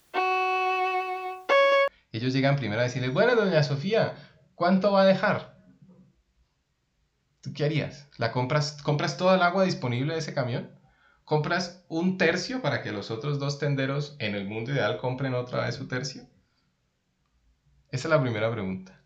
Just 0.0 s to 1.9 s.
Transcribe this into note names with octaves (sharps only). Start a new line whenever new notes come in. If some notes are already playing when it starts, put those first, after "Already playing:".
F#4
C#5